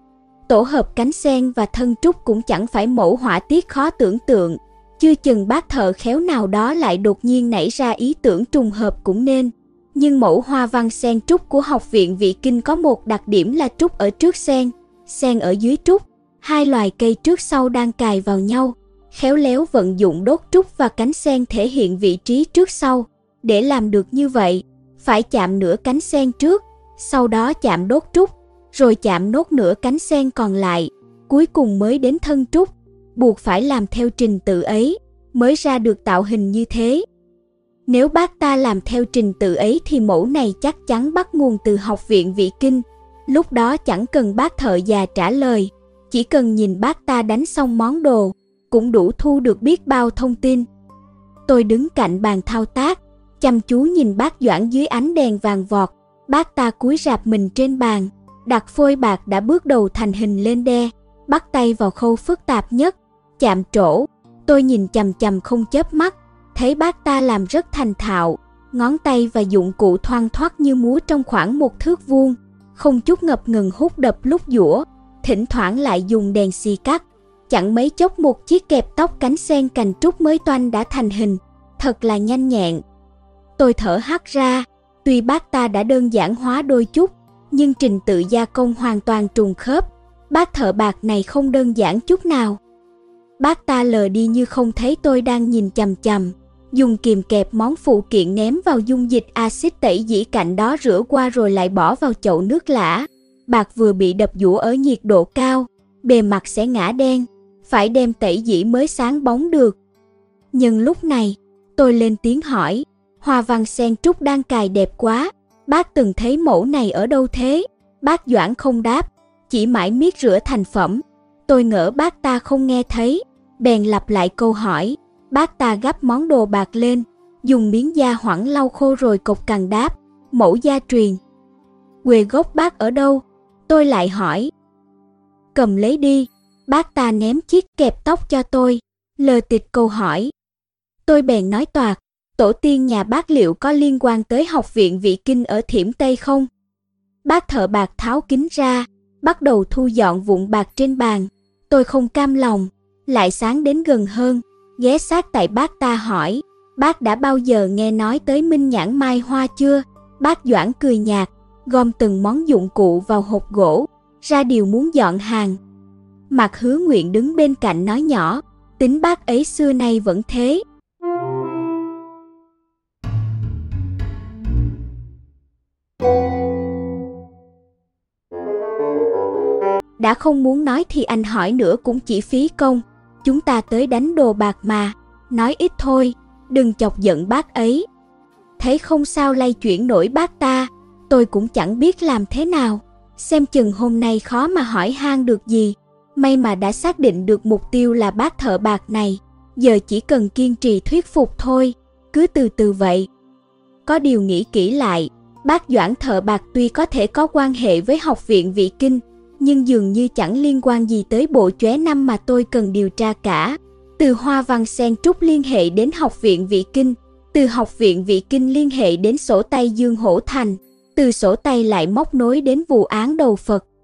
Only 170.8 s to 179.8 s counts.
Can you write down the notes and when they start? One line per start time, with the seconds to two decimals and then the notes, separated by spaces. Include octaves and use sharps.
171.03 F4
171.18 C3
171.43 E4
173.04 A2
173.43 D#2
173.72 F#2
173.99 A3
174.45 A#1
174.57 C#2
176.00 F2 B4 F#5
178.32 F2
178.46 G#3
178.61 A3
178.78 D3
178.94 F#2
179.11 G2
179.33 C#2
179.61 G3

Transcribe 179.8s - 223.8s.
đã không muốn nói thì anh hỏi nữa cũng chỉ phí công, chúng ta tới đánh đồ bạc mà, nói ít thôi, đừng chọc giận bác ấy. Thấy không sao lay chuyển nổi bác ta, tôi cũng chẳng biết làm thế nào. Xem chừng hôm nay khó mà hỏi han được gì. May mà đã xác định được mục tiêu là bác thợ bạc này. Giờ chỉ cần kiên trì thuyết phục thôi. Cứ từ từ vậy. Có điều nghĩ kỹ lại, bác Doãn thợ bạc tuy có thể có quan hệ với học viện vị kinh, nhưng dường như chẳng liên quan gì tới bộ chóe năm mà tôi cần điều tra cả. Từ Hoa Văn Sen Trúc liên hệ đến học viện vị kinh, từ học viện vị kinh liên hệ đến sổ tay Dương Hổ Thành, từ sổ tay lại móc nối đến vụ án đầu Phật,